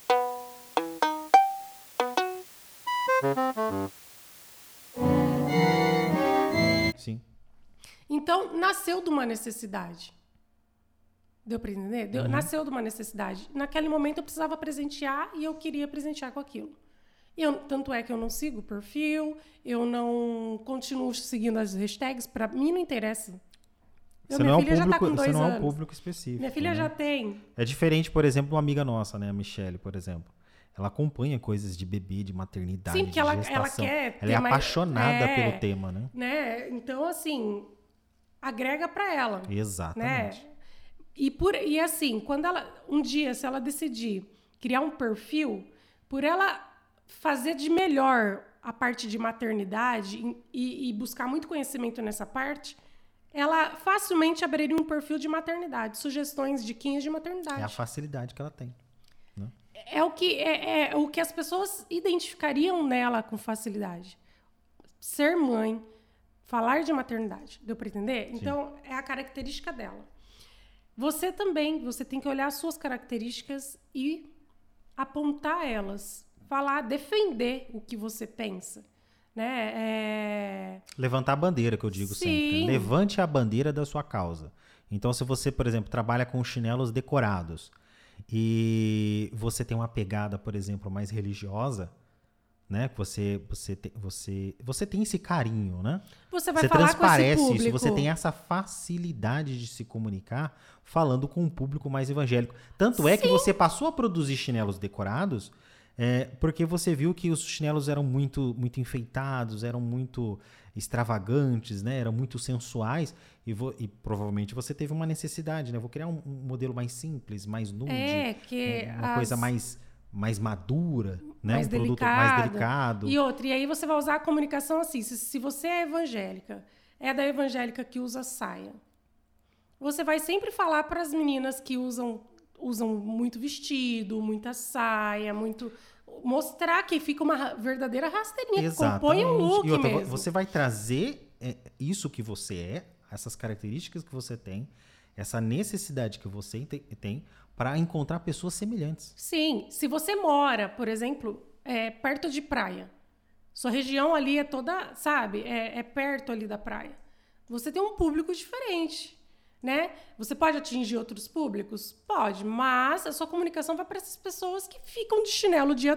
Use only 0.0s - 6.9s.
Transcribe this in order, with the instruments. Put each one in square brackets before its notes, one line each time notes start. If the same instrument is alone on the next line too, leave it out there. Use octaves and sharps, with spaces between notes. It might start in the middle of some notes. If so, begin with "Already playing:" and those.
[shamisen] B3
E3
D#4
G5
B3
F#4
[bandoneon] B5
C5
C#3
C4
A3
G2
[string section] F2 D3 B3 C#4
E3 F#3 A#4 F#5 C7
C#4 D#4 G4 C#5
E2 A2 E3 E4 C7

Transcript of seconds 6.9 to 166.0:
Sim, sim. Então, nasceu de uma necessidade. Deu pra entender? Uhum. Deu- Nasceu de uma necessidade. Naquele momento eu precisava presentear e eu queria presentear com aquilo. E eu- tanto é que eu não sigo o perfil, eu não continuo seguindo as hashtags, pra mim não interessa. Eu- Você minha não, é um filha já tá público, com você não é um público específico. Minha filha né? já tem. É diferente, por exemplo, de uma amiga nossa, né? A Michelle, por exemplo. Ela acompanha coisas de bebê, de maternidade, Sim, porque ela- ela quer Ela é mais- apaixonada É. pelo tema, né? né? Então, assim, agrega pra ela. Exatamente. né? E, por, e assim, quando ela. Um dia, se ela decidir criar um perfil, por ela fazer de melhor a parte de maternidade e, e buscar muito conhecimento nessa parte, ela facilmente abriria um perfil de maternidade, sugestões, diquinhas de maternidade. É a facilidade que ela tem. né? É o que é, é o que as pessoas identificariam nela com facilidade. Ser mãe, falar de maternidade, deu para entender? Então é a característica dela. Você também, você tem que olhar as suas características e apontar elas, falar, defender o que você pensa, né? É... Levantar a bandeira, que eu digo Sim. sempre. né? Levante a bandeira da sua causa. Então, se você, por exemplo, trabalha com chinelos decorados e você tem uma pegada, por exemplo, mais religiosa, né? Que você, você, tem, você, você tem esse carinho, né? Você vai você falar com esse transparece público. isso, você tem essa facilidade de se comunicar falando com um público mais evangélico. Tanto é que você passou a produzir chinelos decorados é, porque você viu que os chinelos eram muito, muito enfeitados, eram muito extravagantes, né? Eram muito sensuais e, e provavelmente você teve uma necessidade, né? Vou criar um, um modelo mais simples, mais nude, É, que um- uma as- coisa mais, mais madura, né? mais um produto delicada. mais delicado. E outra, e aí você vai usar a comunicação assim. Se, se você é evangélica, é da evangélica que usa saia. Você vai sempre falar para as meninas que usam usam muito vestido, muita saia, muito mostrar que fica uma ra- verdadeira rasteirinha, que compõe um look e outra, mesmo. você vai trazer é, isso que você é, essas características que você tem, essa necessidade que você te- tem para encontrar pessoas semelhantes. Sim, se você mora, por exemplo, é, perto de praia, sua região ali é toda, sabe, é, é perto ali da praia, você tem um público diferente, né? Você pode atingir outros públicos? Pode, mas a sua comunicação vai para essas pessoas que ficam de chinelo o dia